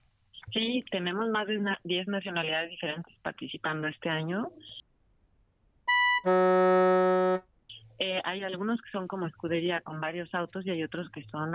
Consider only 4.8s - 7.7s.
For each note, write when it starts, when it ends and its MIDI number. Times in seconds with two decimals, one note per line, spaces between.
5.88 6.17 83
6.25 7.35 54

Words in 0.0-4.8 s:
Sí, tenemos más de 10 nacionalidades diferentes participando este año.